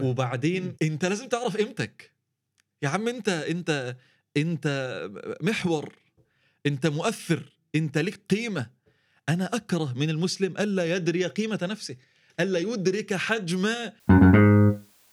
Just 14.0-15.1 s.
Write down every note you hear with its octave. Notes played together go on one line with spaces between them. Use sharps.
F#2
F#2
G#2